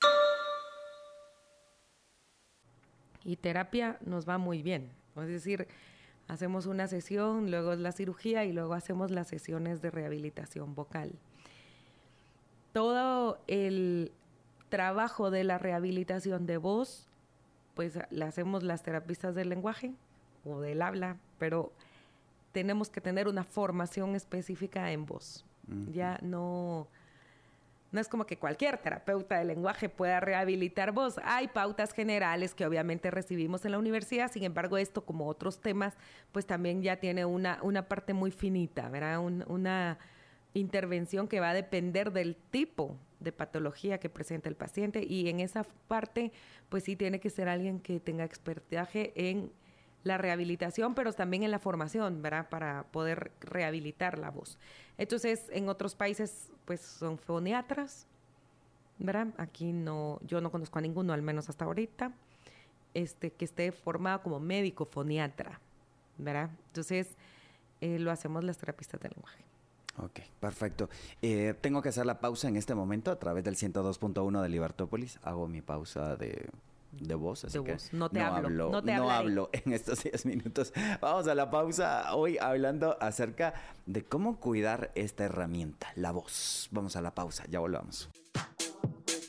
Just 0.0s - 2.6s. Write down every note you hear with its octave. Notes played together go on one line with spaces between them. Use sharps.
D5 D6 F6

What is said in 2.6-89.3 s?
y terapia nos va muy bien. Es decir, Hacemos una sesión, luego es la cirugía y luego hacemos las sesiones de rehabilitación vocal. Todo el trabajo de la rehabilitación de voz, pues la hacemos las terapistas del lenguaje o del habla, pero tenemos que tener una formación específica en voz. Ya no no es como que cualquier terapeuta de lenguaje pueda rehabilitar voz. Hay pautas generales que obviamente recibimos en la universidad, sin embargo esto como otros temas, pues también ya tiene una, una parte muy finita, ¿verdad? una intervención que va a depender del tipo de patología que presenta el paciente y en esa parte pues sí tiene que ser alguien que tenga expertaje en la rehabilitación, pero también en la formación, ¿verdad? Para poder rehabilitar la voz. Entonces, en otros países, pues son foniatras, ¿verdad? Aquí no, yo no conozco a ninguno, al menos hasta ahorita, este, que esté formado como médico foniatra, ¿verdad? Entonces, eh, lo hacemos las terapistas del lenguaje. Ok, perfecto. Eh, tengo que hacer la pausa en este momento a través del 102.1 de Libertópolis. Hago mi pausa de de voz, así que No te hablo, no, te no hablo en estos 10 minutos. Vamos a la pausa hoy hablando acerca de cómo cuidar esta herramienta, la voz. Vamos a la pausa, ya volvamos.